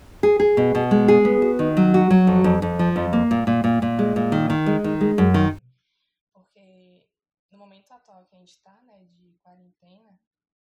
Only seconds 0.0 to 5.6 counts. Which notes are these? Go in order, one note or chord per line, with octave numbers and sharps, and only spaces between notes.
G#4
G#4
B2
B2
G#3
G#4
B3
F#4
D#3
F#3
F#4
F#3
F2
F2
F2
F3
F2
A#3
A#2
A#2
A#2
A#2
G#3
A#2
D#3
D#3
G#3
D#3
G#3
F#2
D#3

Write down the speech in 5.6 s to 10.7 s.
Uhum. Porque no momento atual que a gente tá, né, de quarentena,